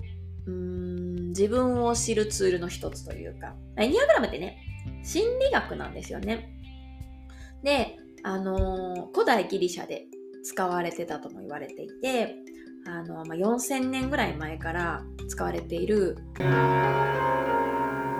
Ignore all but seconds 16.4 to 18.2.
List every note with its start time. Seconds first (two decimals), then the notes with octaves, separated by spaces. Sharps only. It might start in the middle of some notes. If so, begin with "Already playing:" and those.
Already playing: C#2 C3 F#3
16.52 A#4
16.83 G#4
17.14 C5
17.46 A#4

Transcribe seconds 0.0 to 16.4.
うん、自分を知るツールの一つというか、エニアグラムってね、心理学なんですよね。で、あの古代ギリシャで使われてたとも言われていて、あのまあ、4000年ぐらい前から使われている